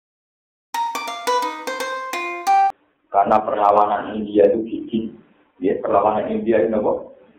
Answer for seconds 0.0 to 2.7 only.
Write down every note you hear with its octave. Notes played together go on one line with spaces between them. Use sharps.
A#5
D6
F5
B4
D#4
C5
C5
F4
G4